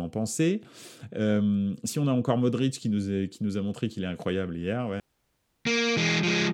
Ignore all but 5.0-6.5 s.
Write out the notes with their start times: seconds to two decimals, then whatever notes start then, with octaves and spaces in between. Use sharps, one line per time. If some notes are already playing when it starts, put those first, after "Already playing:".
5.66 A#3
5.97 E3 G#3
6.23 F3 G#3